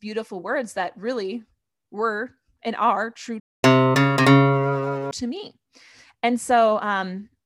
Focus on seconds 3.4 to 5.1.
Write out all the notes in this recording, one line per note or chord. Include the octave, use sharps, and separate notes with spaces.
C3
C#3
C3
C#3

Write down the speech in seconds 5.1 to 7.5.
to me. And so, um,